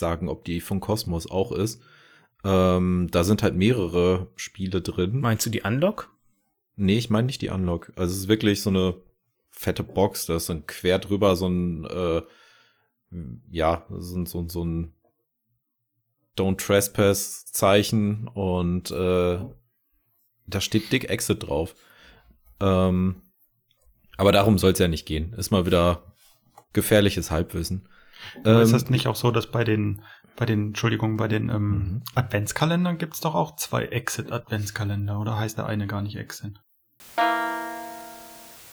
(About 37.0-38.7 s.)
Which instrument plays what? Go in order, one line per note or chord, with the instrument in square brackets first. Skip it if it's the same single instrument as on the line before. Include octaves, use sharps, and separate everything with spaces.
[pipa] E3 A#3